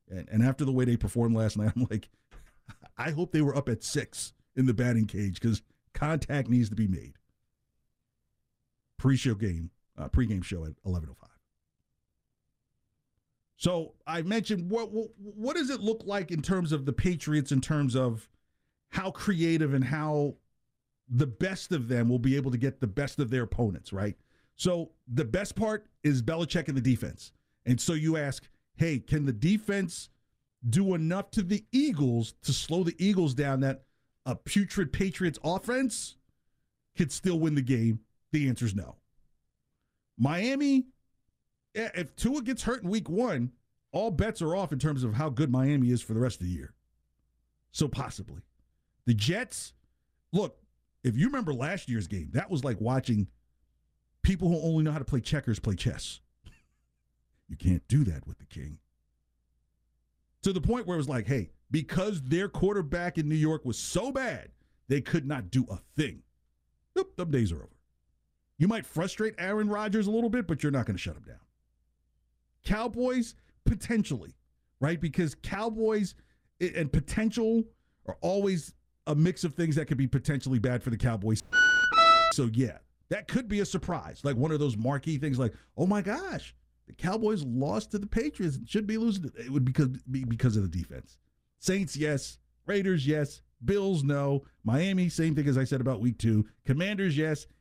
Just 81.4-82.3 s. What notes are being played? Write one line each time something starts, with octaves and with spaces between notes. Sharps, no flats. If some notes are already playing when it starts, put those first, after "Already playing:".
F#6
E5 E6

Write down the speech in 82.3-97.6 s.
So, yeah, that could be a surprise. Like one of those marquee things like, oh my gosh, the Cowboys lost to the Patriots and should be losing. It would because, be because of the defense. Saints, yes. Raiders, yes. Bills, no. Miami, same thing as I said about week two. Commanders, yes.